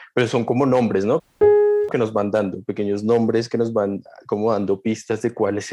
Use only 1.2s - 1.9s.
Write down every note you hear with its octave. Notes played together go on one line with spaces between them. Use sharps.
G#4